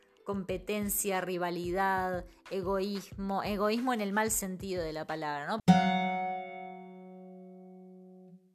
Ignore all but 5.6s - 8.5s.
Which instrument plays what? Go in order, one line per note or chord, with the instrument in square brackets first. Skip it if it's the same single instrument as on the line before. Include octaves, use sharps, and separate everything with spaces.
[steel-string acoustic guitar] F#3 F5 F#5